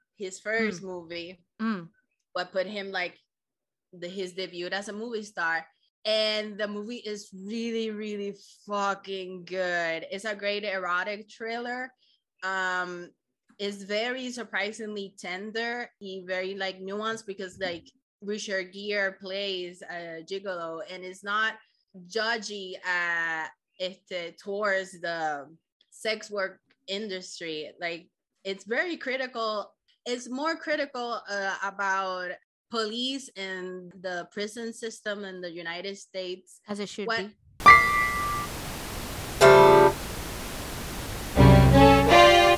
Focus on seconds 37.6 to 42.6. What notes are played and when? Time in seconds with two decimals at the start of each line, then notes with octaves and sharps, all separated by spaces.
37.66 D6 B6 C7
39.41 C#3 F3 G3 A3
41.36 C2 F#2 C#3 G3
41.73 C#4 A4
42.08 F4 G4 D5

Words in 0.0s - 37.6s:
his first movie, Mm, what put him like the, his debut as a movie star. and the movie is really really fucking good. It's a great erotic thriller. Um it's very surprisingly tender and very like nuanced because like richard gere plays a gigolo and it's not judgy uh este, towards the sex work industry like it's very critical it's more critical uh, about police and the prison system in the United States. As it should what, be.